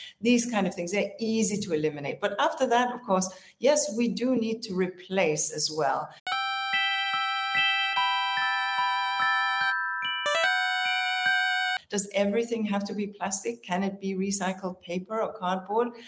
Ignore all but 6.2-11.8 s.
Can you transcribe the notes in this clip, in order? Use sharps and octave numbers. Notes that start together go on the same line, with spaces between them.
F#5
G5 E6
B6 E7 G7
E6
B6 E7 G7
G5 B5
E6 A6
B5
E6 A6
G6
D7 F#7
D5
E5
F#5 G6
D7 F#7
G6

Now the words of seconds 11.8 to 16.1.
Does everything have to be plastic? Plastic? Can it be recycled paper or cardboard?